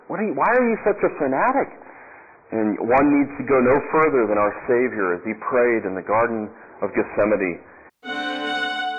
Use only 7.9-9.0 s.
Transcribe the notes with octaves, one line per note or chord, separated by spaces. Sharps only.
D3 A3 C4 F#5
F#5